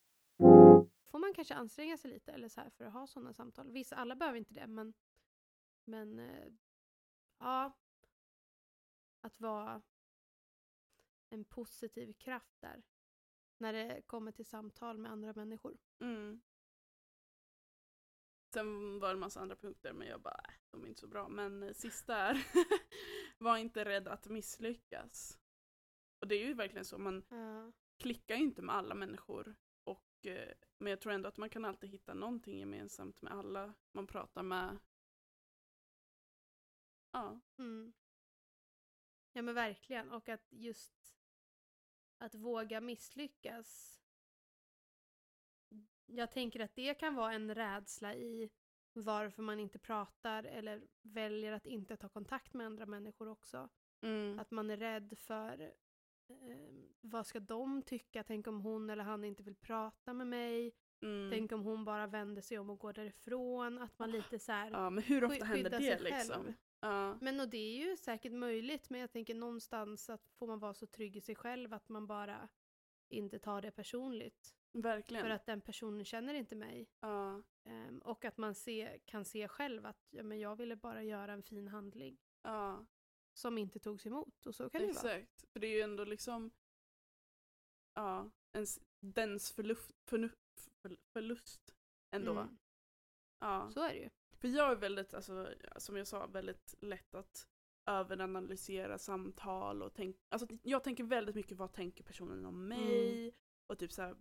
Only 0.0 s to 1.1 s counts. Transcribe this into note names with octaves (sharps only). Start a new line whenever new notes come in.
G2 F3 C4 F4 G#4